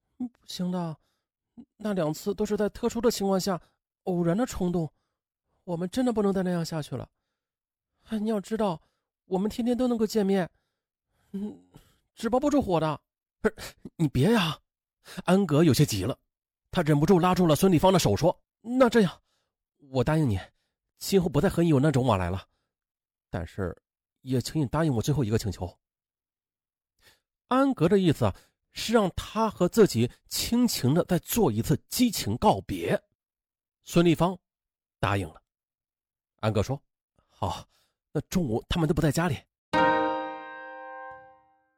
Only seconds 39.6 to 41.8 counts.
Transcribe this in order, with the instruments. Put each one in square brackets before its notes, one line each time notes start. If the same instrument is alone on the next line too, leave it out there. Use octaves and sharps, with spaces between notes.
[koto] D#4 A#4 [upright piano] C5 G5 A#5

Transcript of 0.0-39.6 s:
：“不行的。”那两次都是在特殊的情况下偶然的冲动，我们真的不能再那样下去了。你要知道，我们天天都能够见面，嗯，纸包不住火的。不是你别呀！安格有些急了，他忍不住拉住了孙立芳的手，说：“那这样，我答应你，今后不再和你有那种往来了。但是，也请你答应我最后一个请求。”安格的意思啊。是让他和自己亲情的再做一次激情告别，孙立芳答应了。安格说：“好，那中午他们都不在家里，